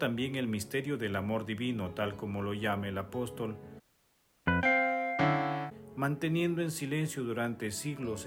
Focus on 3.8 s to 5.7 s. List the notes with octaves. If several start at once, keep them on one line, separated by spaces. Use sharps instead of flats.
F2 B4
C4 F5 G5
D3 C#4 E4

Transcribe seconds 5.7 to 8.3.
manteniendo en silencio durante siglos